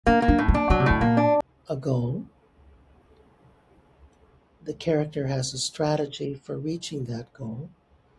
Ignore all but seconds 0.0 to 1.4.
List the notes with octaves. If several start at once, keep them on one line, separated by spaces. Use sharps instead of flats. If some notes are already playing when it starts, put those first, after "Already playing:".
A#3 D4
A#3
D4
A2
A#3
D4
D3 F#3
C3
A2 D3
A#2 A#3
D4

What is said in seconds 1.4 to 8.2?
a goal. The character has a strategy for reaching that goal,